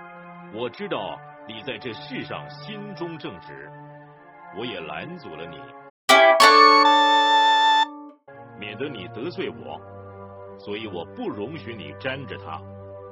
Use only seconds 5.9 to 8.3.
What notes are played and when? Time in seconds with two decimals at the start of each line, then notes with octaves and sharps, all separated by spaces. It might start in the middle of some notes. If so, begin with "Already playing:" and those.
6.09 C#4 E4 G4
6.40 D4 A4 C#5 C#6
6.85 A5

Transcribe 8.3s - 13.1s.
免得你得罪我，所以我不容许你沾着他。